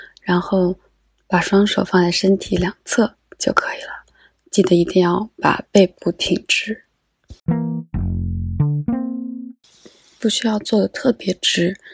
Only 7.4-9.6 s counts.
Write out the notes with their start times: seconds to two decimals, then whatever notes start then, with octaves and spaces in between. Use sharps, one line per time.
7.48 E3 A#3
7.94 F1
8.60 D3
8.88 A#3 C4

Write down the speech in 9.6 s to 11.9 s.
不需要做的特别直，